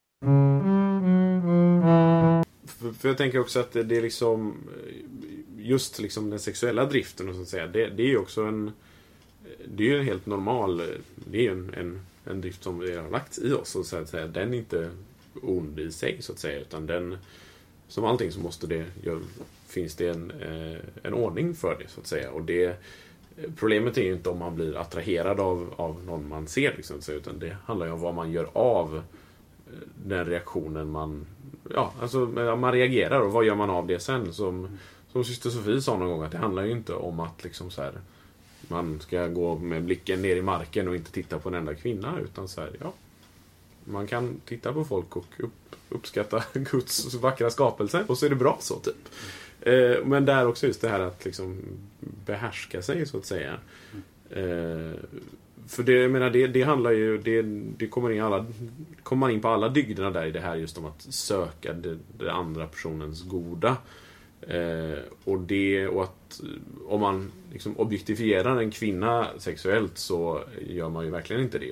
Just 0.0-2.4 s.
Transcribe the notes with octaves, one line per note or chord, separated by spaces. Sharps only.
C#3
G3
F#3
F3
E3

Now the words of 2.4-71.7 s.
För, för jag tänker också att det, det är liksom eh, just liksom den sexuella driften och så att säga. Det, det är ju också en det är ju en helt normal eh, det är ju en, en, en drift som vi har lagt i oss och så att säga. Den är inte ond i sig så att säga utan den som allting så måste det finns det en, eh, en ordning för det så att säga. Och det, Problemet är ju inte om man blir attraherad av, av någon man ser. Liksom, utan det handlar ju om vad man gör av den reaktionen man... Ja, alltså man reagerar och vad gör man av det sen? Som, som syster Sofie sa någon gång att det handlar ju inte om att liksom så här, man ska gå med blicken ner i marken och inte titta på en enda kvinna. Utan så här, ja, man kan titta på folk och upp, uppskatta Guds vackra skapelse och så är det bra så, typ. Eh, men där också just det här att liksom behärska sig, så att säga. Eh, för det, jag menar, det, det handlar ju, det, det kommer, in alla, kommer man in på alla dygderna där i det här just om att söka det, det andra personens goda. Eh, och det, och att eh, om man liksom objektifierar en kvinna sexuellt så gör man ju verkligen inte det.